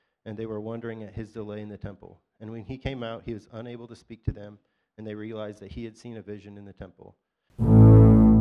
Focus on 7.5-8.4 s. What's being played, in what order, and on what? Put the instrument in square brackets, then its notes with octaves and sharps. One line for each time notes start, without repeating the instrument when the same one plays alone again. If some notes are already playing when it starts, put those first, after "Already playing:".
[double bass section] A1 A2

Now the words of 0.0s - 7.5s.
and they were wondering at his delay in the temple. And when he came out, he was unable to speak to them, and they realized that he had seen a vision in the temple.